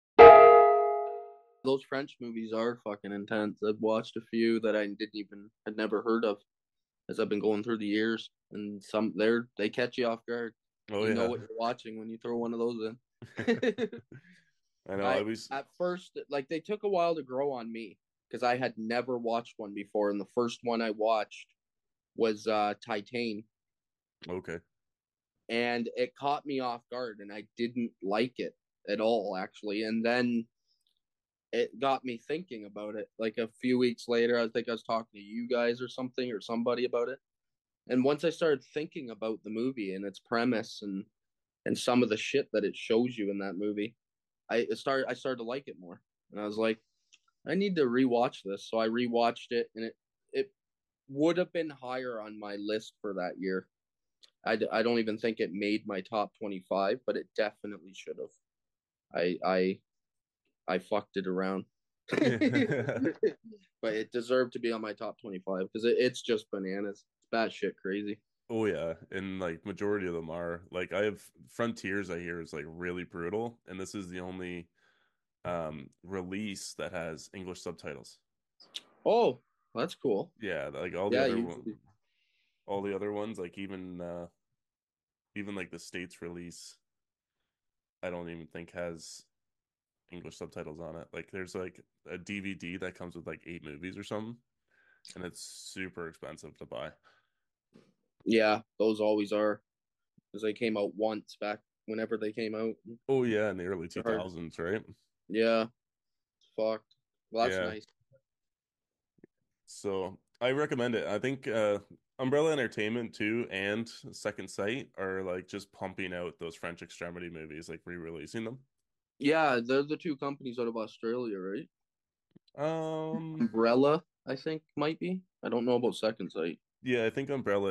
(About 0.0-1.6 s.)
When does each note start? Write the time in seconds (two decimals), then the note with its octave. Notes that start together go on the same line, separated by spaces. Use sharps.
0.19 G#4 A#4 E5 F5